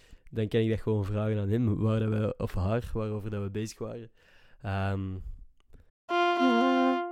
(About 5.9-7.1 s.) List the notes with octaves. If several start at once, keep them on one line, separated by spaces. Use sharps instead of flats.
F4
C4 F4
A#3
C4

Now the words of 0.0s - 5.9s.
dan kan ik dat gewoon vragen aan hem, waar we, of haar, waarover dat we bezig waren. Um,